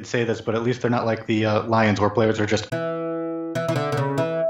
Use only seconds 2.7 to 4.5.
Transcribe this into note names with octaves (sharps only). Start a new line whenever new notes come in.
E3
E3
E3
D3
D3
C#3
E3